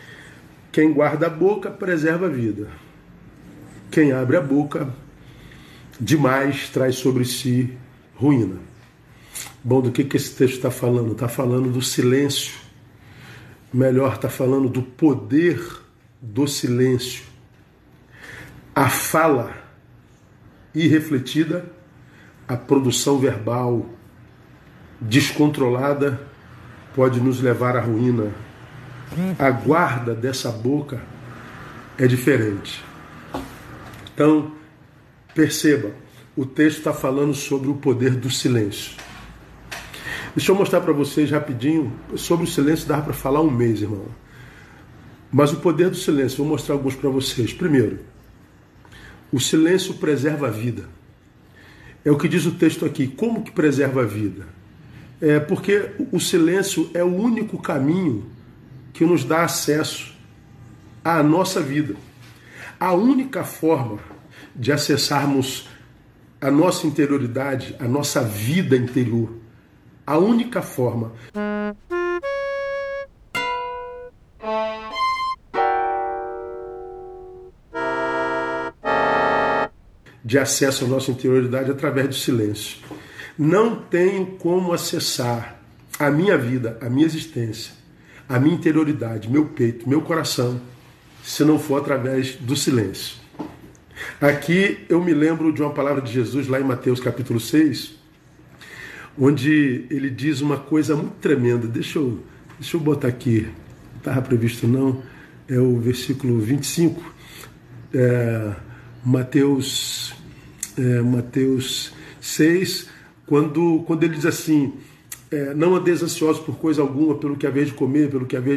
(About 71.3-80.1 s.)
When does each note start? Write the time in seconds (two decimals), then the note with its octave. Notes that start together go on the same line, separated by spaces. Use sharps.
71.34 G#3
71.90 F4
72.23 C#5
73.35 B4 F5
74.43 A3
74.92 C6
75.54 E4 F#4 A#4 D5 G5
77.74 C3 E4 A#4
78.85 E2 C3 A#3 C#4 A4 D#5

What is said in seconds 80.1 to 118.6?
de acesso à nossa interioridade é através do silêncio. Não tenho como acessar a minha vida, a minha existência, a minha interioridade, meu peito, meu coração, se não for através do silêncio. Aqui eu me lembro de uma palavra de Jesus lá em Mateus capítulo 6, onde ele diz uma coisa muito tremenda. Deixa eu, deixa eu botar aqui, não estava previsto não, é o versículo 25, é, Mateus, é, Mateus 6, quando, quando ele diz assim, é, não andeis ansiosos por coisa alguma, pelo que haver de comer, pelo que haver